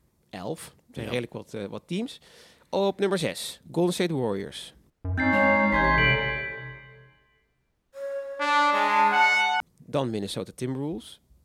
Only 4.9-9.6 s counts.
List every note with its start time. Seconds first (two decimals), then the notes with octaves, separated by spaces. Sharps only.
5.05 F#2
5.18 C4 C#4 D#4 G6 A6 C7
5.33 G#3 C#5
5.72 A1 C3 D#4 G#5 C6 G6 G#6 B6
5.84 G6 B6
5.98 D#2 C3 G3 A4 D7 F#7
7.95 C#5
8.40 D4
8.73 G#3 A5
9.12 F#5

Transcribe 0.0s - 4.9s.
11. Er zijn Ja. redelijk wat, eh, wat teams. Op nummer 6, Golden State Warriors.